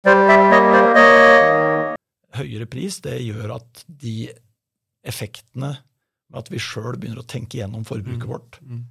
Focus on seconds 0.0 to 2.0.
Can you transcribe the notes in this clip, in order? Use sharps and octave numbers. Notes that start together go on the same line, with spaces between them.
G3 C5 D5
D5 E5
A#3 C#5 D#5
C5 D5
A#3 C#5 D#5
D#3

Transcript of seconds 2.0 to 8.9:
Høyere pris, det gjør at de effektene med at vi sjøl begynner å tenke gjennom forbruket vårt,